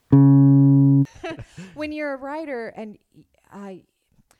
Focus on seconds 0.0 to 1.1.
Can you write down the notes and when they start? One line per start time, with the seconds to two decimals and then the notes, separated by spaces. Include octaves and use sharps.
0.12 C#3